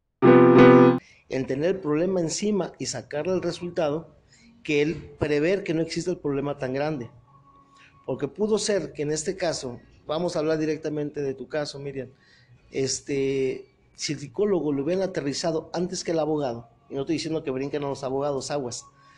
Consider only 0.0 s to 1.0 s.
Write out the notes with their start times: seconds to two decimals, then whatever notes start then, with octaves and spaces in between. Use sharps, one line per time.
0.22 C3 F3 B3
0.55 C3 F3 B3